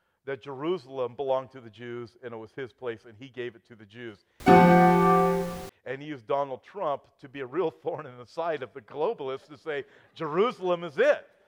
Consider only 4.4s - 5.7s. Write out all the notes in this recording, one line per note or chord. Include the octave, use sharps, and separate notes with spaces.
F3 G4 F#5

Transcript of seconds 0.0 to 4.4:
that Jerusalem belonged to the Jews and it was his place and he gave it to the Jews.